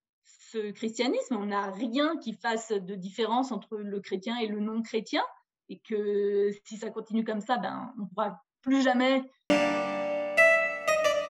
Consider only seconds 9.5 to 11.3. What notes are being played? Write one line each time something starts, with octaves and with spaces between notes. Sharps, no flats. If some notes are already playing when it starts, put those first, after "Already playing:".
Already playing: D3 G3 A#3 D4
E5
D#5
D5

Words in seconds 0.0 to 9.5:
ce christianisme, on n'a rien qui fasse de différence entre le chrétien et le non-chrétien, et que si ça continue comme ça, ben, on ne pourra plus jamais